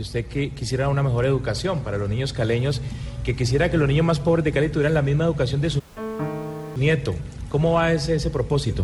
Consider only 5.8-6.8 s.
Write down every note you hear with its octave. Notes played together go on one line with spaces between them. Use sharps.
A3
D#3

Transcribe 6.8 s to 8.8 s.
nieto. ¿Cómo va ese, ese propósito?